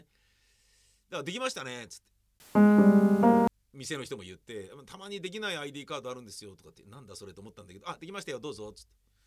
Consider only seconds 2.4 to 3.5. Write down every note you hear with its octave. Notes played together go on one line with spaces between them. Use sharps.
G#3
G3
A#3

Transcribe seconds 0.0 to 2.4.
だからできましたねっつって